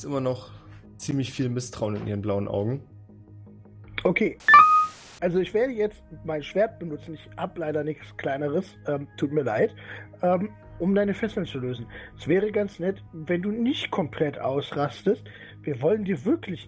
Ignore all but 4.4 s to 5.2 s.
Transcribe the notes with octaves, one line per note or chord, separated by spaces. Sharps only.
A6
D6
D#6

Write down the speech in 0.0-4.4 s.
immer noch ziemlich viel Misstrauen in ihren blauen Augen. Okay,